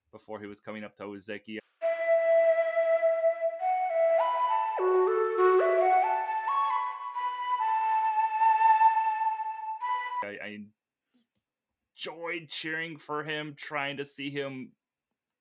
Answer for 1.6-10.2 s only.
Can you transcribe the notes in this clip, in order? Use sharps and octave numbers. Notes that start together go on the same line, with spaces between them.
E5
F#5
E5
B5
A5
F#4
A4
F#4
E5
F#5
A5
A5
C#6
B5
B5
A5
B5